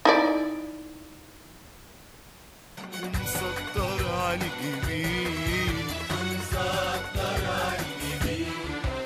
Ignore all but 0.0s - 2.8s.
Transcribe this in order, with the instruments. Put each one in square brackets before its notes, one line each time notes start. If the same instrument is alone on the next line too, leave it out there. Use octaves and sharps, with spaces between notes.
[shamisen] D#4 E4 D5